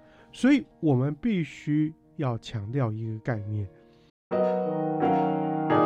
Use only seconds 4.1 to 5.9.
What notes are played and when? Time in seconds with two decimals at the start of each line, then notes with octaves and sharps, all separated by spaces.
4.31 F#3 B3 F#4 A#4 D#5
4.66 D#3
5.00 F#3 C#4 F#4 A#4 F5
5.70 A#2 D#4 G#4